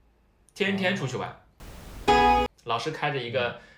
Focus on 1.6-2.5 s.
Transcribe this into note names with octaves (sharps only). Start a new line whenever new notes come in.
F1
A#1 B3 G#4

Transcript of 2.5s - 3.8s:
老师开着一个